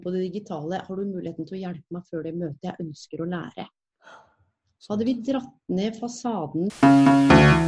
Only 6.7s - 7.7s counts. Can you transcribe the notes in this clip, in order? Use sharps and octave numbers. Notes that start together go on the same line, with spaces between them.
C#3
C#3
D2 E3
D3
E3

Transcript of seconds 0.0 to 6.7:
på det digitale. Har du muligheten til å hjelpe meg før det møtet jeg ønsker å lære? Så Hadde vi dratt ned fasaden